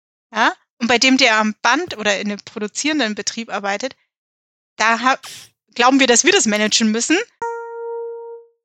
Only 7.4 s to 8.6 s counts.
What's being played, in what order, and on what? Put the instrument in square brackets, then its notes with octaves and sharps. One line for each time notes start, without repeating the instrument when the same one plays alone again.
[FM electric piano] A#4